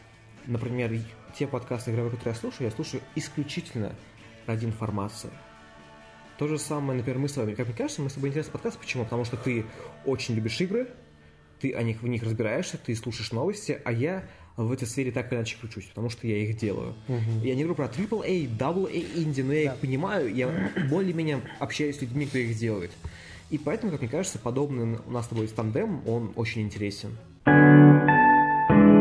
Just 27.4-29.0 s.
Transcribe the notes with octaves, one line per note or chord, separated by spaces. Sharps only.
D3 F#3 B3 D4 G#5
A5
E3 G#3 D4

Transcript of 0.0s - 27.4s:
Например, те подкасты игровые, которые я слушаю, я слушаю исключительно ради информации. То же самое, например, мы с вами. Как мне кажется, мы с тобой интересный подкаст. Почему? Потому что ты очень любишь игры, ты о них, в них разбираешься, ты слушаешь новости, а я в этой сфере так или иначе кручусь, потому что я их делаю. Я не говорю про AAA, AA инди, но я их понимаю, я более-менее общаюсь с людьми, кто их делает. И поэтому, как мне кажется, подобный у нас с тобой тандем, он очень интересен